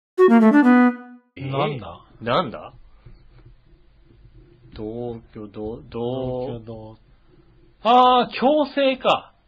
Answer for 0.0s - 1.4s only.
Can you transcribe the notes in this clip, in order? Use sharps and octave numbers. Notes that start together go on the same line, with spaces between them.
F#4
A#3
A3
D4
B3